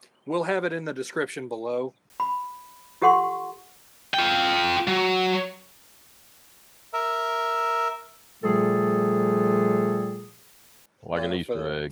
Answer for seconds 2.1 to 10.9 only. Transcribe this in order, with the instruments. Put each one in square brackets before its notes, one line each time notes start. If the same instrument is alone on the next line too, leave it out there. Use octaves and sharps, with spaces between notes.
[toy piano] B5
F4 G4 A4 F#5 C6 C#6
[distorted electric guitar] F4 G5
F#3
[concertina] A#4 E5
[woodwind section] A#2 F3 G3 A3 G#4 A4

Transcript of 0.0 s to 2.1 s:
we'll have it in the description below